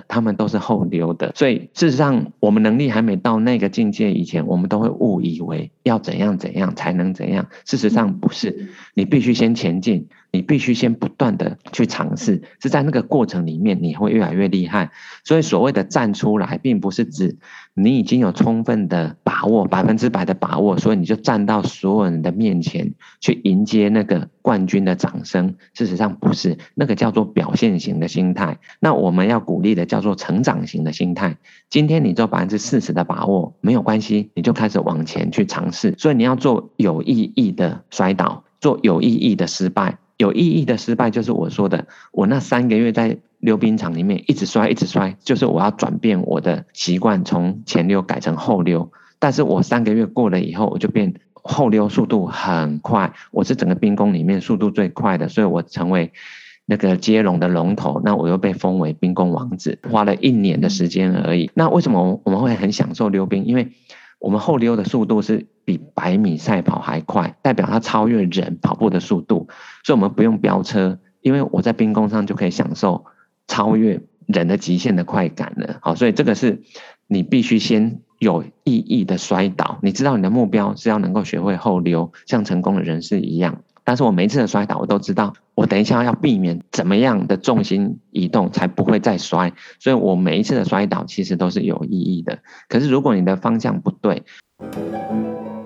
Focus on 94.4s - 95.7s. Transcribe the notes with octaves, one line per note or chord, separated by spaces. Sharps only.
F2 C3 D#3 D#5
E3 F3 G#3 B3 D4 C5
C#5 F#5 G5
C#3 E3 A3
B4 E5
A#4 C#5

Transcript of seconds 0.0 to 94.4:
他们都是后溜的。所以事实上，我们能力还没到那个境界以前，我们都会误以为要怎样怎样才能怎样。事实上不是，你必须先前进，你必须先不断的去尝试。是在那个过程里面，你会越来越厉害。所以所谓的站出来，并不是指你已经有充分的把握，百分之百的把握，所以你就站到所有人的面前。去迎接那个冠军的掌声，事实上不是，那个叫做表现型的心态。那我们要鼓励的叫做成长型的心态。今天你做百分之四十的把握没有关系，你就开始往前去尝试。所以你要做有意义的摔倒，做有意义的失败。有意义的失败就是我说的，我那三个月在溜冰场里面一直摔，一直摔，就是我要转变我的习惯，从前溜改成后溜。但是我三个月过了以后，我就变。后溜速度很快，我是整个冰宫里面速度最快的，所以我成为那个接龙的龙头。那我又被封为冰宫王子，花了一年的时间而已。那为什么我们会很享受溜冰？因为我们后溜的速度是比百米赛跑还快，代表它超越人跑步的速度，所以我们不用飙车，因为我在冰宫上就可以享受超越人的极限的快感了。好，所以这个是你必须先。有意义的摔倒，你知道你的目标是要能够学会后溜，像成功的人士一样。但是我每一次的摔倒，我都知道我等一下要避免怎么样的重心移动才不会再摔，所以我每一次的摔倒其实都是有意义的。可是如果你的方向不对，